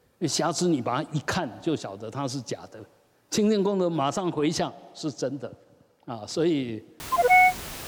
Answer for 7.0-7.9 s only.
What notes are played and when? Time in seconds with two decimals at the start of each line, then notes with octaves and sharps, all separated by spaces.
7.12 C6
7.18 F5
7.23 B4
7.29 F#5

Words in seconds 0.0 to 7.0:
瑕疵你把它一看就晓得它是假的，清净功德马上回向是真的，啊，所以，